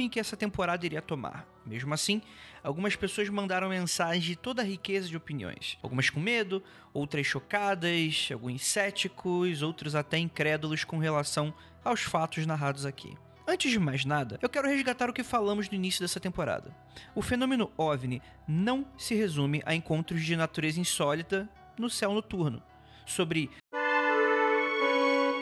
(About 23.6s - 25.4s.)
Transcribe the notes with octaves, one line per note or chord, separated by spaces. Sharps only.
D4 B4 A5 C6
A4
C#6
C#4 B4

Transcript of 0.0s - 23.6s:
em que essa temporada iria tomar. Mesmo assim, algumas pessoas mandaram mensagens de toda a riqueza de opiniões. Algumas com medo, outras chocadas, alguns céticos, outros até incrédulos com relação aos fatos narrados aqui. Antes de mais nada, eu quero resgatar o que falamos no início dessa temporada. O fenômeno OVNI não se resume a encontros de natureza insólita no céu noturno sobre